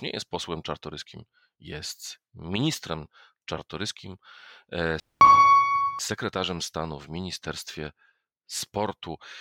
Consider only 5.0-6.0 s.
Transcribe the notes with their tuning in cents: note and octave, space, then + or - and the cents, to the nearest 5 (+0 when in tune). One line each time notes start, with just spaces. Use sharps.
C#6 +5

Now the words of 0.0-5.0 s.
nie jest posłem Czartoryskim, jest ministrem Czartoryskim, e,